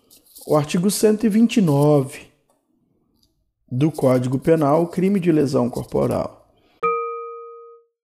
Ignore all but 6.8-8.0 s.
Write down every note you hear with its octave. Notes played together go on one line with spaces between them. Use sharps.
A#4 D#6 D7